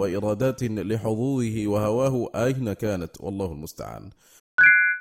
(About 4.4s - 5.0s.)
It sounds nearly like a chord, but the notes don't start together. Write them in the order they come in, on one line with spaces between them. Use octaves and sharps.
F#6 G#6 D7 C7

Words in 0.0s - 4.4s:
وإرادات لحظوظه وهواه أين كانت والله المستعان.